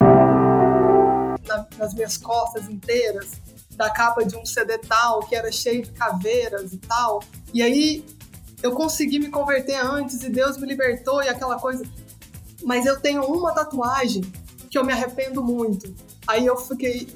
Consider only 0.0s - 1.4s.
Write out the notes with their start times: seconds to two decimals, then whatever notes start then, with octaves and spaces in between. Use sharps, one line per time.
0.01 C2 C3 G3 G4
0.31 A4
0.59 F#4
0.82 A4
0.88 G4